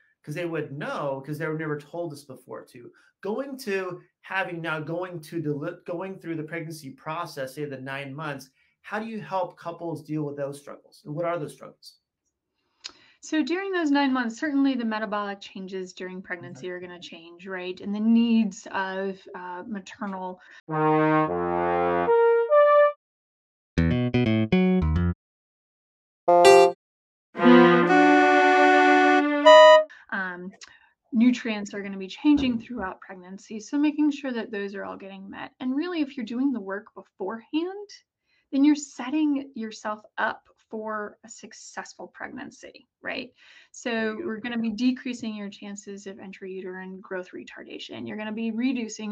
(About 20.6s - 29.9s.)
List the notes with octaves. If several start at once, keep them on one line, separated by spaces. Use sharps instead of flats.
D#3
F2
A#4
D5
E2
B2
B2
A2
F#3
D#2
F2
F3
G4
F3 B3
D4 F#4
D#5 B5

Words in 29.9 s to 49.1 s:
um, nutrients are going to be changing throughout pregnancy. So making sure that those are all getting met. And really, if you're doing the work beforehand, then you're setting yourself up for a successful pregnancy, right? So we're going to be decreasing your chances of intrauterine growth retardation. You're going to be reducing